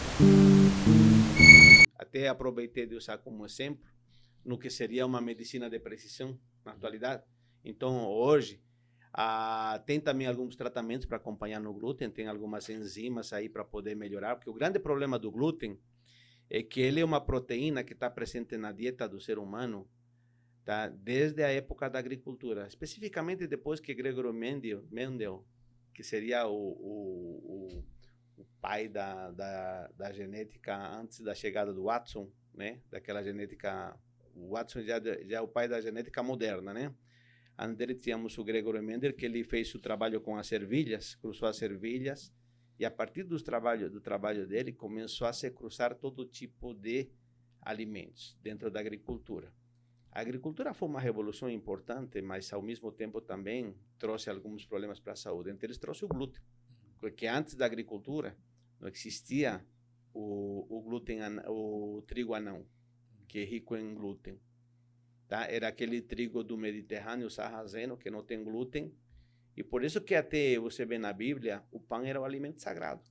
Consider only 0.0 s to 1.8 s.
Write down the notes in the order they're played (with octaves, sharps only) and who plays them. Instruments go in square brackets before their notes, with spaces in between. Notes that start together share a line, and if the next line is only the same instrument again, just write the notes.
[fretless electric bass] D3 G3
A2 D#3
[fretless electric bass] F1 D#2 [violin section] C#7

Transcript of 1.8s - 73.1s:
Até aproveitei de usar como exemplo no que seria uma medicina de precisão na atualidade. Então, hoje, ah, tem também alguns tratamentos para acompanhar no glúten, tem algumas enzimas aí para poder melhorar, porque o grande problema do glúten é que ele é uma proteína que está presente na dieta do ser humano tá? desde a época da agricultura, especificamente depois que Gregor Mendel, Mendel que seria o, o, o, o pai da, da, da genética antes da chegada do Watson, né? daquela genética, o Watson já, já é o pai da genética moderna, né? Antes dele tínhamos o Gregor Mendel, que ele fez o trabalho com as ervilhas, cruzou as ervilhas, e a partir dos trabalho, do trabalho dele, começou a se cruzar todo tipo de alimentos dentro da agricultura. A agricultura foi uma revolução importante, mas ao mesmo tempo também trouxe alguns problemas para a saúde. Entre eles trouxe o glúten, porque antes da agricultura não existia o, o glúten, o trigo anão, que é rico em glúten. Tá? Era aquele trigo do Mediterrâneo sarraceno que não tem glúten, e por isso que até você vê na Bíblia, o pão era o alimento sagrado,